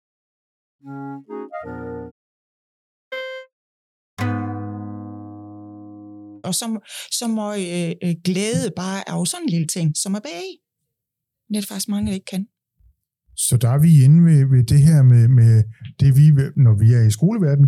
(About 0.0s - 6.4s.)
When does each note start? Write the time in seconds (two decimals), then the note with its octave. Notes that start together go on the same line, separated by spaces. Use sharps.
0.83 C#3 C#4
1.28 A3 C#4 D#4 F#4 G#4
1.52 D#5 F5
1.64 E2 A#2 F3 B3 D4 A#4
3.12 C5
4.18 G#2 B3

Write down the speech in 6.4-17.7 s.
og så, så meget øh, øh, glæde bare af sådan en lille ting, som er bag. Det er faktisk mange, der ikke kan. Så der er vi inde ved, ved det her med, med det, vi, når vi er i skoleverdenen,